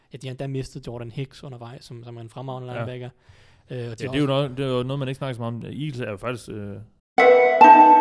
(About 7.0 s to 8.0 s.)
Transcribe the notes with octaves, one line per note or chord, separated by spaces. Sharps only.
B4 E5 F#5
D#4 A5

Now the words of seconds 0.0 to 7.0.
at de endda mistet Jordan Hicks undervejs, som, som er en fremragende Ja. linebacker. Øh, Ja, det er jo noget, det er jo noget man ikke snakker så meget om. Eagles er jo faktisk øh,